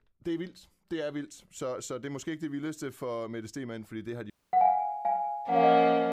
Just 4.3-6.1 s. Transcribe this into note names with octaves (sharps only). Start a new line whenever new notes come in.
F#5
F5 G#5
F5 G#5
F3 A#3 C#4 F#5
F5
D#5 F#5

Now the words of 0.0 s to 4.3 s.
det er vildt. Det er vildt. Så, så det er måske ikke det vildeste for Mette Stemann, fordi det har de